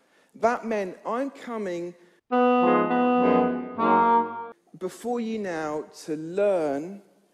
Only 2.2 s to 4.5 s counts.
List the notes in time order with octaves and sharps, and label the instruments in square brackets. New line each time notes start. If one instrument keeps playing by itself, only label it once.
[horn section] B3
G#2 F3 G#3
B3
F#2 F3 G#3
G#2 F#3 A#3